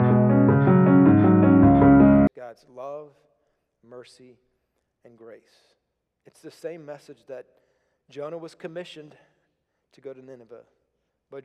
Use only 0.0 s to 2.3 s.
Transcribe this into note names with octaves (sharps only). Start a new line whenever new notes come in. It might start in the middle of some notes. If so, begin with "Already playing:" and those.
Already playing: B2 G#3
G#3
C#4
C#3
F#3
C#4
G#2
F#3
C#4
C#2
C#3
G#3